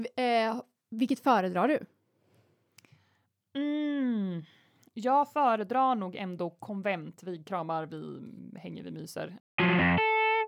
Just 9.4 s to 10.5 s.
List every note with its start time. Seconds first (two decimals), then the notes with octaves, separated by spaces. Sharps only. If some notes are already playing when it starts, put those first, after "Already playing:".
9.60 F3 F#3
9.79 F2
9.98 A4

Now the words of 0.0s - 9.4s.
eh, vilket föredrar du? Mm. Jag föredrar nog ändå konvent, vi kramar, vi hänger, vi myser.